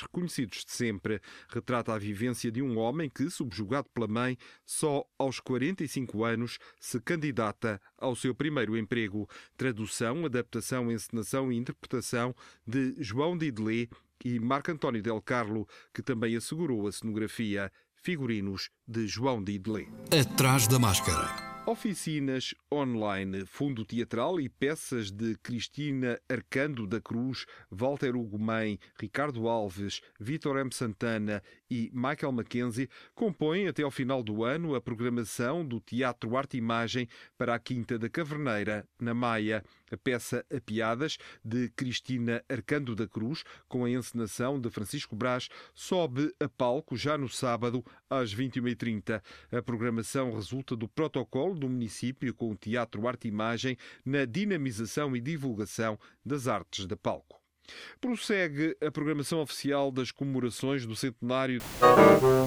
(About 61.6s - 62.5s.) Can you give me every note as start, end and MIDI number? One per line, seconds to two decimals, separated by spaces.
61.82 61.91 47
61.82 61.91 51
61.82 61.91 59
61.82 61.91 73
61.82 61.91 75
61.97 62.14 45
61.97 62.14 50
61.97 62.14 51
61.97 62.14 55
62.22 62.43 48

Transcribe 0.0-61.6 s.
reconhecidos de sempre. Retrata a vivência de um homem que, subjugado pela mãe, só aos 45 anos se candidata ao seu primeiro emprego. Tradução, adaptação, encenação e interpretação de João Didelé e Marco António Del Carlo, que também assegurou a cenografia figurinos de João de Idelé. Atrás da máscara. Oficinas online, fundo teatral e peças de Cristina Arcando da Cruz, Walter Ugumem, Ricardo Alves, Vitor M. Santana e Michael Mackenzie compõem até ao final do ano a programação do Teatro Arte Imagem para a Quinta da Caverneira, na Maia. A peça A Piadas, de Cristina Arcando da Cruz, com a encenação de Francisco Brás, sobe a palco já no sábado, às 21h30. A programação resulta do protocolo do município com o Teatro Arte Imagem na dinamização e divulgação das artes de palco. Prossegue a programação oficial das comemorações do centenário